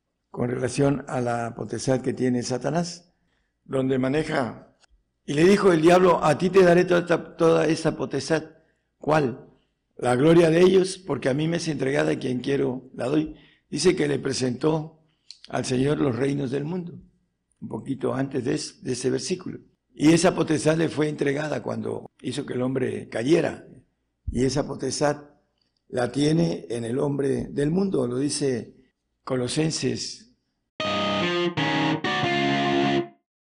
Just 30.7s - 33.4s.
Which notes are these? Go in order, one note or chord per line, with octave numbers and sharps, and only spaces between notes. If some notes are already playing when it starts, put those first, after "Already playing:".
G2 D#5
F3
D#3 C#4
F#4 D5
C#2 F4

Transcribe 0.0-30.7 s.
con relación a la potestad que tiene Satanás, donde maneja y le dijo el diablo, a ti te daré toda esta, toda esta potestad. ¿Cuál? La gloria de ellos, porque a mí me es entregada quien quiero la doy. Dice que le presentó al Señor los reinos del mundo, un poquito antes de, de ese versículo. Y esa potestad le fue entregada cuando hizo que el hombre cayera. Y esa potestad la tiene en el hombre del mundo, lo dice Colosenses